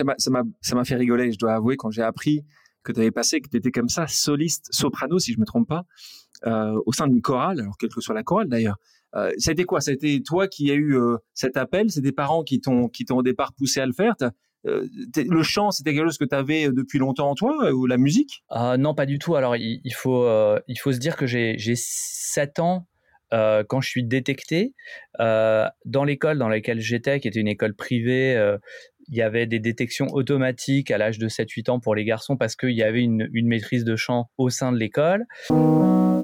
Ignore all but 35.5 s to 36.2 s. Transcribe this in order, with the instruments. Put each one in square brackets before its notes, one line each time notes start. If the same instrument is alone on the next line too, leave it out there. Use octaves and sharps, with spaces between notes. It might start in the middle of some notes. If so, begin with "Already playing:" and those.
Already playing: [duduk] D#3 [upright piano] B3 D#4
[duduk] F#3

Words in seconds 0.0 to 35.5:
m'a ça m'a fait rigoler je dois avouer quand j'ai appris que tu avais passé, que tu étais comme ça, soliste, soprano, si je me trompe pas, euh, au sein d'une chorale, alors quelle que soit la chorale d'ailleurs. Euh, ça a quoi? Ça a toi qui as eu euh, cet appel? C'est des parents qui t'ont qui t'ont au départ poussé à le faire? Euh, le chant, c'était quelque chose que tu avais depuis longtemps en toi ou la musique? Euh, Non, pas du tout. Alors, il, faut, il faut se dire que j'ai 7 ans quand je suis détecté dans l'école dans laquelle j'étais, qui était une école privée, il y avait des détections automatiques à l'âge de 7-8 ans pour les garçons parce qu'il y avait une, une, maîtrise de chant au sein de l'école,